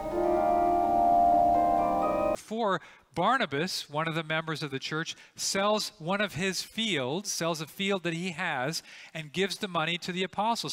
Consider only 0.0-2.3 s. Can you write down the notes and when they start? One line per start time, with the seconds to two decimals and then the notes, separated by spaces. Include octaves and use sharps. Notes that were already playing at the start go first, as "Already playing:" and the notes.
Already playing: A2 G3 D#4
0.11 A3 F4
0.23 G4
0.35 F3 F4
0.58 D4
0.83 A#3
1.06 G3
1.30 D#3
1.54 C4 C5
1.77 G3 D5
2.01 A2 D#5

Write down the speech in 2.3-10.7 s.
4, Barnabas, one of the members of the church, sells one of his fields, sells a field that he has, and gives the money to the apostles.